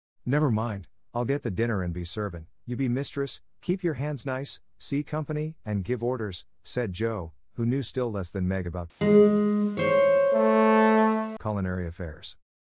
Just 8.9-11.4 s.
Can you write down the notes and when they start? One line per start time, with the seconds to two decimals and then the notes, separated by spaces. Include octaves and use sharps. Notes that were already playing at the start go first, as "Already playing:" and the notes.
9.01 G#3
9.77 C5 C#5
10.34 A3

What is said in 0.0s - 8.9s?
Never mind, I'll get the dinner and be servant, you be mistress, keep your hands nice, see company, and give orders, said Jo, who knew still less than Meg about